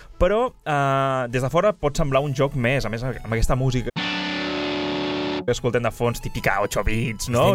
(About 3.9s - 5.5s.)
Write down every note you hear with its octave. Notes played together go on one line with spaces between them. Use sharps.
F#3 D4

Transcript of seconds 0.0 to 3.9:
però eh, des de fora pot semblar un joc més, a més amb aquesta música